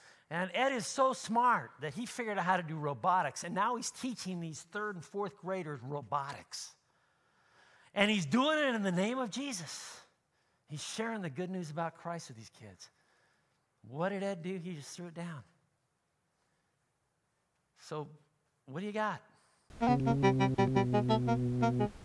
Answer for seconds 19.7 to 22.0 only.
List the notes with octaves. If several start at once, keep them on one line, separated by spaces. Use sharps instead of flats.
A#3
C#3 B3
C3
A#3
C#3
C3 G3
G3
B2 G3
C3
B2 G3
G#3
A3
A#3
A#3
G#3